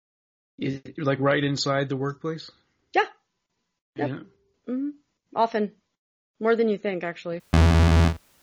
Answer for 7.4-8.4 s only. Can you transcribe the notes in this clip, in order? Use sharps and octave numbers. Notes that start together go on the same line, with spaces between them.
E2